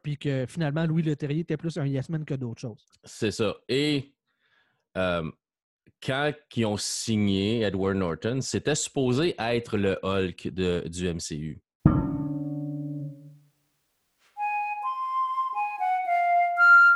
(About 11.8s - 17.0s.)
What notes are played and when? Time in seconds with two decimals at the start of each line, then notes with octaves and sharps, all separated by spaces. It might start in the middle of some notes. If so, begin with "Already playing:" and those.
11.85 D3 C4 C#4
14.38 G#5
14.83 C6
15.54 G#5
15.80 F#5
16.06 F5
16.58 F6